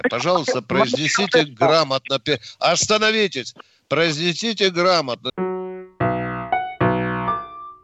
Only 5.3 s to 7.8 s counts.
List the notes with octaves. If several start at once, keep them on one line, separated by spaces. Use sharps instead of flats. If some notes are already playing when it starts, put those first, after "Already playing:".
F#3
B1
F#5
B1
D6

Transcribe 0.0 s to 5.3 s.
А, Пожалуйста, произнесите грамотно. Остановитесь. Произнесите грамотно.